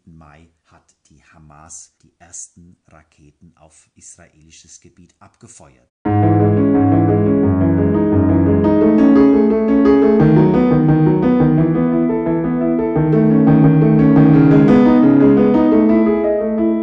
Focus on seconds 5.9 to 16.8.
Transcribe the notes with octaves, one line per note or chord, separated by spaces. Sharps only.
G#2
E3
G#3
C#4
G#2
E3
G#3
C#4
F#2
E3
G#3
D#4
F#2
E3
G#3
D#4
A3
C#4
G#4
A3
A3
C#4
G#4
A3
D#3
F#3
B3
D#3
D#3
F#3
B3
D#3
E3
B3
E4
A4
E3
B3
E4
A4
D#3
A3
C#4
D#3
D#3
A3
C#4
D#3
C#3
G#3
B3
D#4
C#3
G#3
B3
D#4
A3
E4
G#4
D#5
A3
E4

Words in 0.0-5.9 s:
Mai hat die Hamas die ersten Raketen auf israelisches Gebiet abgefeuert.